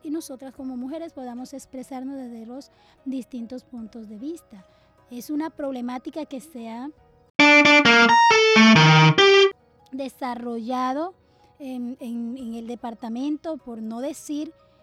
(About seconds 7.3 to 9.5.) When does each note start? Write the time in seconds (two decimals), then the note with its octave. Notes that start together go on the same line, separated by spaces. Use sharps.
7.40 D4
7.65 D4
7.85 A#3
8.09 A#5
8.31 A4
8.56 A3
8.76 D#3
9.18 G4